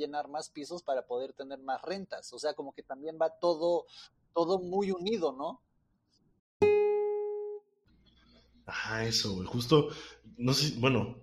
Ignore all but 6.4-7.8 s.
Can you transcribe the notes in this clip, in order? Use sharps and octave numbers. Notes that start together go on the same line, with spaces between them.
G#4